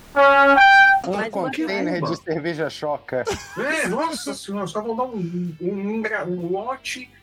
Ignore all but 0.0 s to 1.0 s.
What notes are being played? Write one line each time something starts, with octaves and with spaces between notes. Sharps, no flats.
C#4
G5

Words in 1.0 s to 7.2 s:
Mas- container mas- de cerveja choca. É, nossa senhora, caras vão dar um, um, um, um lote